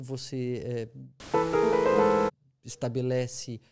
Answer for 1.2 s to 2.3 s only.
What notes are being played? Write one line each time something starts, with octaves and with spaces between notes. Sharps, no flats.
E3 A4 B4
G#4 A#4
A3
B4
C5
G#2
A4 B4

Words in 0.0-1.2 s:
você é,